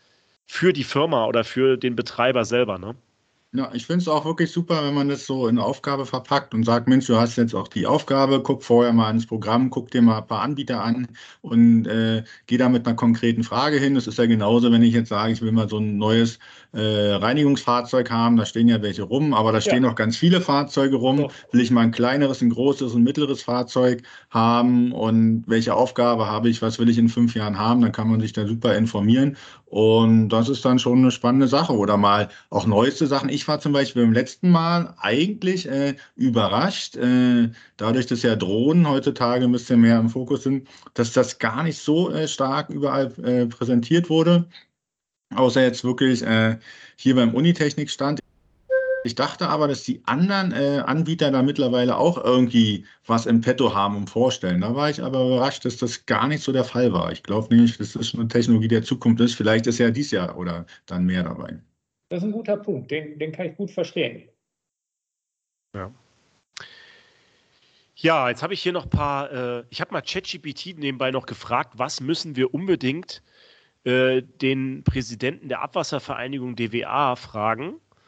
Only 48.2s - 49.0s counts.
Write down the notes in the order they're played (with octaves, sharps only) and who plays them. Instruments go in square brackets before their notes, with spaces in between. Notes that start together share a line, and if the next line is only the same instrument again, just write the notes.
[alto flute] C5